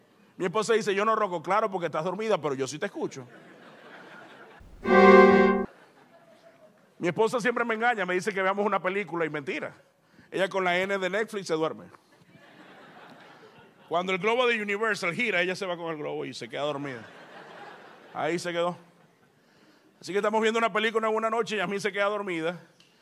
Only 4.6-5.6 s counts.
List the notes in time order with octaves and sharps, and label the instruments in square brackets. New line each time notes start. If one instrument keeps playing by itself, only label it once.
[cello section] G3 A#3 F#4 G4 C5